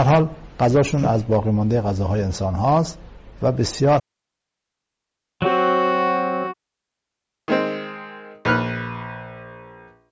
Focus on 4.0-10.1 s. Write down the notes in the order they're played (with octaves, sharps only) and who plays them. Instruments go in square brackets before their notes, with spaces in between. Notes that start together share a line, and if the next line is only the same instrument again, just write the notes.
[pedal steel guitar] F#3 C4 [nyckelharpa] F#4
[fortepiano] D#3 G#3 C4
A#1 B4 F6 F#6